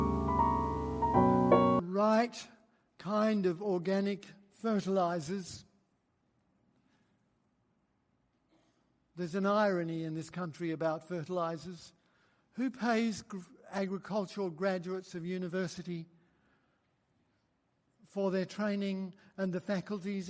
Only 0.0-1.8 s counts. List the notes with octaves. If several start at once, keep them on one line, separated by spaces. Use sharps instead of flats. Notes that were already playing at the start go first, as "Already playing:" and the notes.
Already playing: D2 C#3 G3 A#5 C#6 D6
B5
A#5 C#6
A#5
B2 F#3 C#4 G5 B5
A#4 C#5